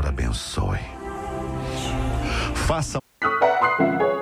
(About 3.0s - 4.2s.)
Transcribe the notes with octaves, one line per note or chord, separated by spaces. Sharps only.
C#6 D#6 F6 F#6 B6
B4 D5 E5 F#5 G5 A#5
B5 C6 D#6 F#6 C7
G#1 C#3 F3 E5 F#5
G#4 B4 C#5